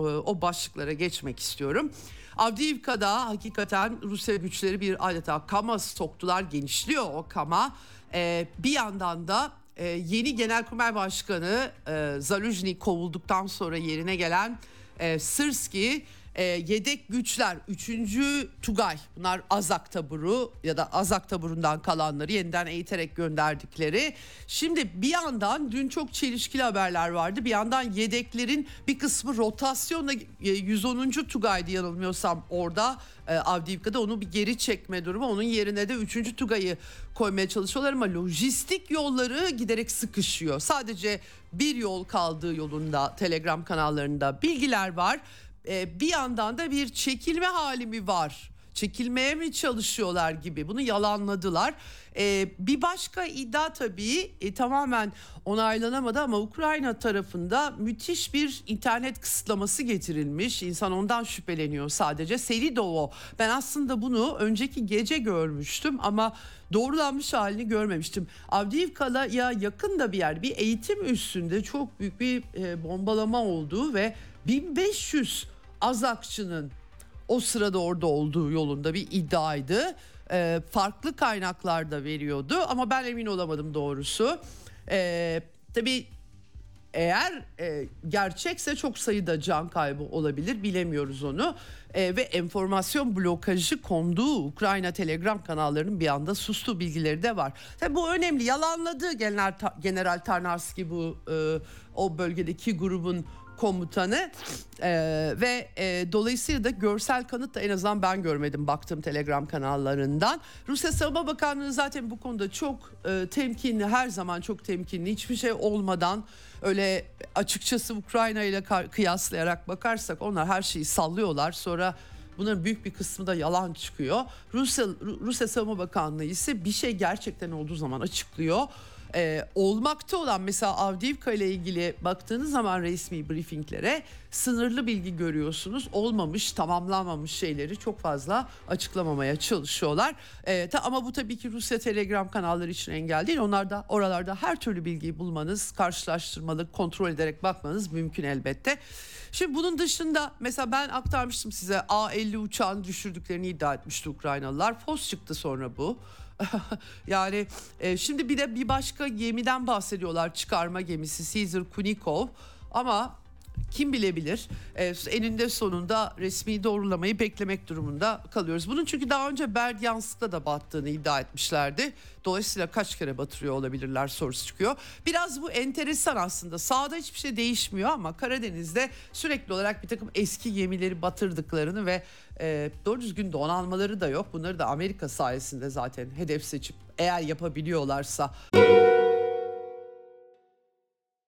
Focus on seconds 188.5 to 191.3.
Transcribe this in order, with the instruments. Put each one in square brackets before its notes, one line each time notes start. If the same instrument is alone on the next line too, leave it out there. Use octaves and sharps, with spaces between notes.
[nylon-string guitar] F#4 A#4 B4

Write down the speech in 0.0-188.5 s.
o başlıklara geçmek istiyorum. Avdiivka'da hakikaten Rusya güçleri bir adeta kama soktular genişliyor o kama. E, bir yandan da e, yeni Genelkurmay Başkanı e, Zaluzhny kovulduktan sonra yerine gelen e, Sırski e, yedek güçler 3. Tugay bunlar Azak taburu ya da Azak taburundan kalanları yeniden eğiterek gönderdikleri. Şimdi bir yandan dün çok çelişkili haberler vardı. Bir yandan yedeklerin bir kısmı rotasyonla 110. E, Tugay'dı yanılmıyorsam orada e, Avdiivka'da onu bir geri çekme durumu. Onun yerine de 3. Tugay'ı koymaya çalışıyorlar ama lojistik yolları giderek sıkışıyor. Sadece bir yol kaldığı yolunda Telegram kanallarında bilgiler var e, bir yandan da bir çekilme hali mi var? Çekilmeye mi çalışıyorlar gibi bunu yalanladılar. Ee, bir başka iddia tabii e, tamamen onaylanamadı ama Ukrayna tarafında müthiş bir internet kısıtlaması getirilmiş. İnsan ondan şüpheleniyor sadece. Selidovo ben aslında bunu önceki gece görmüştüm ama doğrulanmış halini görmemiştim. Avdiivka'ya yakın da bir yer bir eğitim üstünde çok büyük bir e, bombalama olduğu ve 1500 Azakçı'nın o sırada orada olduğu yolunda bir iddiaydı. E, farklı kaynaklarda veriyordu ama ben emin olamadım doğrusu. E, tabii eğer e, gerçekse çok sayıda can kaybı olabilir bilemiyoruz onu e, ve enformasyon blokajı konduğu Ukrayna Telegram kanallarının bir anda sustuğu bilgileri de var. Tabii bu önemli yalanladı General, General Tarnarski bu e, o bölgedeki grubun komutanı e, ve e, dolayısıyla da görsel kanıt da en azından ben görmedim baktım Telegram kanallarından. Rusya Savunma Bakanlığı zaten bu konuda çok e, temkinli her zaman çok temkinli hiçbir şey olmadan öyle açıkçası Ukrayna ile kıyaslayarak bakarsak onlar her şeyi sallıyorlar sonra Bunların büyük bir kısmı da yalan çıkıyor. Rusya Rusya Savunma Bakanlığı ise bir şey gerçekten olduğu zaman açıklıyor e, olmakta olan mesela Avdiivka ile ilgili baktığınız zaman resmi briefinglere sınırlı bilgi görüyorsunuz. Olmamış, tamamlanmamış şeyleri çok fazla açıklamamaya çalışıyorlar. E, ta, ama bu tabii ki Rusya Telegram kanalları için engel değil. Onlarda oralarda her türlü bilgiyi bulmanız, karşılaştırmalı, kontrol ederek bakmanız mümkün elbette. Şimdi bunun dışında mesela ben aktarmıştım size A-50 uçağını düşürdüklerini iddia etmişti Ukraynalılar. Fos çıktı sonra bu. yani e, şimdi bir de bir başka gemiden bahsediyorlar. Çıkarma gemisi Caesar Kunikov. Ama kim bilebilir e, eninde sonunda resmi doğrulamayı beklemek durumunda kalıyoruz. Bunun çünkü daha önce Berdyansk'ta da battığını iddia etmişlerdi. Dolayısıyla kaç kere batırıyor olabilirler sorusu çıkıyor. Biraz bu enteresan aslında. Sağda hiçbir şey değişmiyor ama Karadeniz'de sürekli olarak bir takım eski gemileri batırdıklarını ve e, doğru düzgün donanmaları da yok. Bunları da Amerika sayesinde zaten hedef seçip eğer yapabiliyorlarsa